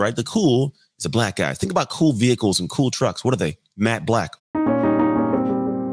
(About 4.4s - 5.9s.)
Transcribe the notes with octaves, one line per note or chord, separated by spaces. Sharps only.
D#4
A#2 C#4
G3 D#4
A#2 D#4
A#2 C#4
G3 C4
G3
G3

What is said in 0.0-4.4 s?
right? The cool is a black guy. Think about cool vehicles and cool trucks. What are they? Matte black